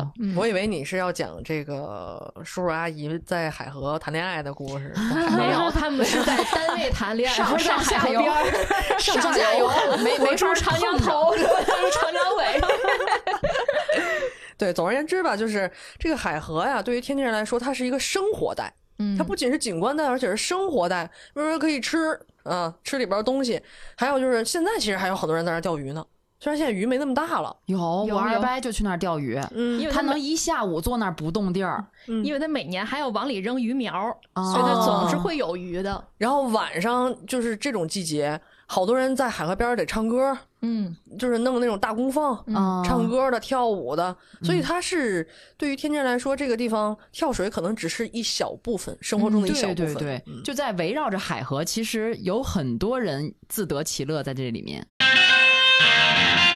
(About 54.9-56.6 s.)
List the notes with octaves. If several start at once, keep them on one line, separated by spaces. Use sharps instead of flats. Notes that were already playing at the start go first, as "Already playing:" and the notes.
C4
F#4
C5
D#3 A#3
F2
F4